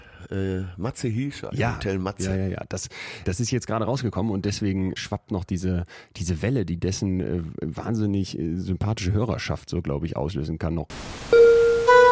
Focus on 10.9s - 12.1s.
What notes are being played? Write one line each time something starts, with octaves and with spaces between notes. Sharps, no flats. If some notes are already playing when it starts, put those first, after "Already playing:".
A#4
B4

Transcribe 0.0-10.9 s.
äh, Matze Hilscher, im Hotel Matze. Ja, ja, ja. Das, das ist jetzt gerade rausgekommen und deswegen schwappt noch diese, diese Welle, die dessen äh, wahnsinnig äh, sympathische Hörerschaft, so glaube ich, auslösen kann, noch